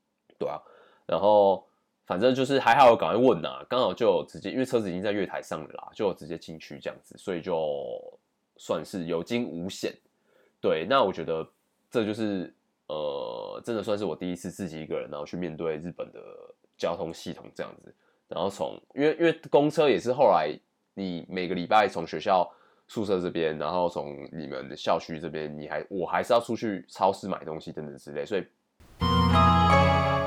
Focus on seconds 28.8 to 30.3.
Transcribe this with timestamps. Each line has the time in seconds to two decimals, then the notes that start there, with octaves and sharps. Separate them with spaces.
29.01 F2 B2 A#3 C6
29.33 E4 G#4 D#6
29.70 C#3 C#5 D5 E5 C#6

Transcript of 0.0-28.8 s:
对啊。然后反正就是还好，我赶快问呐，刚好就直接，因为车子已经在月台上了啦，就直接进去这样子，所以就算是有惊无险。对，那我觉得这就是呃，真的算是我第一次自己一个人然后去面对日本的交通系统这样子。然后从因为因为公车也是后来。你每个礼拜从学校宿舍这边，然后从你们的校区这边，你还我还是要出去超市买东西等等之类，所以